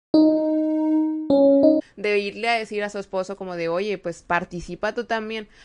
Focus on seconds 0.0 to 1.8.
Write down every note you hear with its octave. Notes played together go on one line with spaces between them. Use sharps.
D#4
C#4
D#4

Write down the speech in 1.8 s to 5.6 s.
de irle a decir a su esposo como de oye, pues participa tú también.